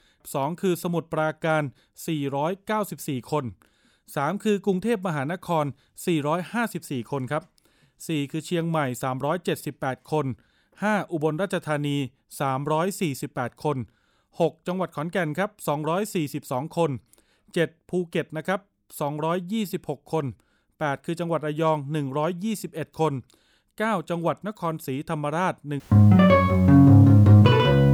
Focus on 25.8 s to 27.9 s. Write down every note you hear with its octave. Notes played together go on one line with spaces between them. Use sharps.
G#2
F#3
D5
F#2 C#5
F#2
C#3
G#2
G#2
G#2
B2 B4
A4
B4
C#2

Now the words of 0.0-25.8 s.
2 คือสมุทรปราการ 494 คน 3 คือกรุงเทพมหานคร 454 คนครับ 4 คือเชียงใหม่ 378 คน 5 อุบลราชธานี 348 คน 6 จังหวัดขอนแก่นครับ 242 คน 7 ภูเก็ตนะครับ 226 คน 8 คือจังหวัดระยอง 121 คน 9 จังหวัดนครศรีธรรมราช